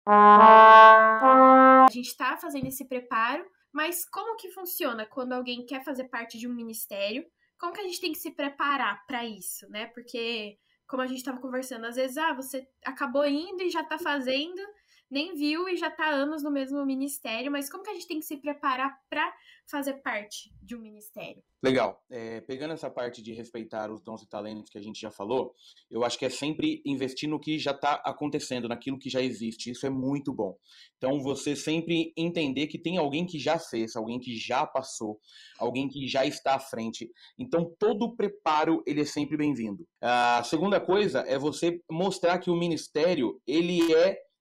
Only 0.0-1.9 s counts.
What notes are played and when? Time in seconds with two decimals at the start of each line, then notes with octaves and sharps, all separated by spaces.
0.08 G#3
0.38 A3
1.23 C4